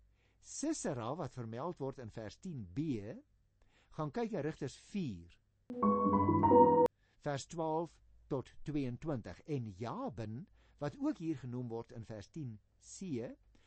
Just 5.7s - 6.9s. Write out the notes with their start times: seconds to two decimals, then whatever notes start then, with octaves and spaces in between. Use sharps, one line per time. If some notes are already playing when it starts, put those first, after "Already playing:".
Already playing: B3
5.82 G#3 C#6
6.05 G2
6.13 B5
6.28 E3
6.43 A#5
6.51 B3